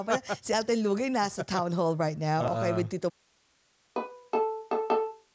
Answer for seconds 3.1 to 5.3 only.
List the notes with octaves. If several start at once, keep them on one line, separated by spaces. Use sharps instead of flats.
B4
A4
A4
A4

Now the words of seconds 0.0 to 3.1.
pala. Si Alton Lugay nasa town hall right now. Okay, with Tito